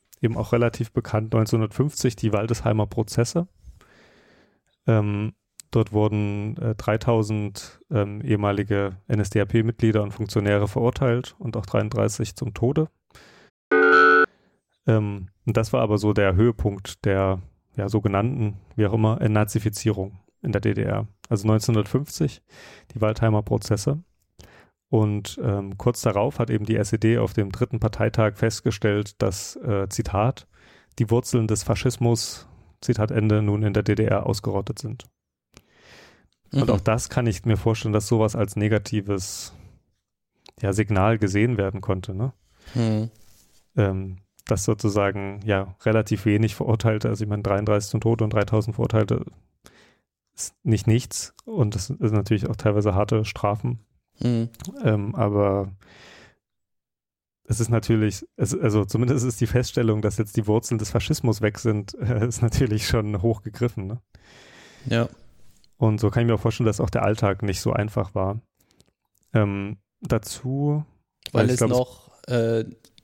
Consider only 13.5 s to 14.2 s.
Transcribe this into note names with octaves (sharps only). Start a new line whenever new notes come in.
C#4 F#4 A4 F#6
F6
E6 F#6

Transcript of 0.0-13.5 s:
eben auch relativ bekannt 1950 die Waldesheimer Prozesse. Ähm, dort wurden äh, 3000 ähm, ehemalige NSDAP-Mitglieder und Funktionäre verurteilt und auch 33 zum Tode.